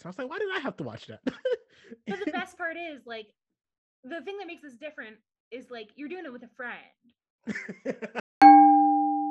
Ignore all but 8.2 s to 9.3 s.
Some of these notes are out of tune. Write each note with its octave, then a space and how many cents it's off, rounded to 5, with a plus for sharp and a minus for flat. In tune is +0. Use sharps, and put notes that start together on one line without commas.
D4 +30 G5 +35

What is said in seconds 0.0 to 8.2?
I was like, why did I have to watch that? But the best part is like the thing that makes this different is like you're doing it with a friend.